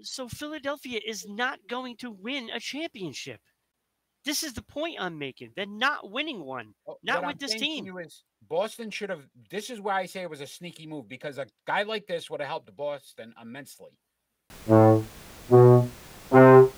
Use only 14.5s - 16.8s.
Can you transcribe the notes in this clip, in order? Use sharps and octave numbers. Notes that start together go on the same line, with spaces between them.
A2
B2
C3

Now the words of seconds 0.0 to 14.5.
so Philadelphia is not going to win a championship. This is the point I'm making. They're not winning one. Not with I'm this team. is Boston should have. This is why I say it was a sneaky move because a guy like this would have helped Boston immensely.